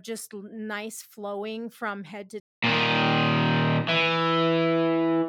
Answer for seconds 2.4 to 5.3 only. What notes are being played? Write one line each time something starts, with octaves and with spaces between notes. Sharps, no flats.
A#2 D#3
E3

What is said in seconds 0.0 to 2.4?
just nice flowing from head to